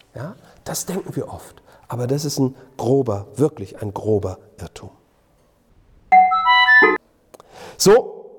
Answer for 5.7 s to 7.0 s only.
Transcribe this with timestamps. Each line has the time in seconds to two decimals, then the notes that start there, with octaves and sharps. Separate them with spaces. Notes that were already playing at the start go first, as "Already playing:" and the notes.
6.12 F#5
6.31 E6
6.45 B5
6.67 A6
6.82 D#4 F#4 A4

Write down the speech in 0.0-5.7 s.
Ja? Das denken wir oft. Aber das ist ein grober, wirklich ein grober Irrtum.